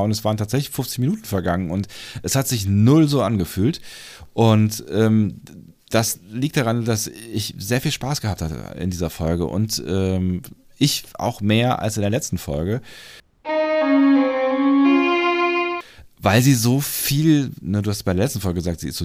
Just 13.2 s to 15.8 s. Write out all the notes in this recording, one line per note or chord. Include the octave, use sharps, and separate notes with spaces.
D#4
C#4
C4
C#4
F4